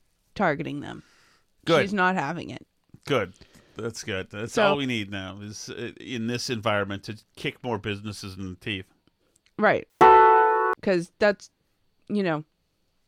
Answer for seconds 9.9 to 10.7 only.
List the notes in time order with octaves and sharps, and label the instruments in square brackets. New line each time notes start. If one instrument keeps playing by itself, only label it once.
[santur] F#4 A4 B4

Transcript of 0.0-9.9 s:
targeting them. Good. She's not having it. Good. That's good. That's So- all we need now is uh, in this environment to kick more businesses in the teeth. Right.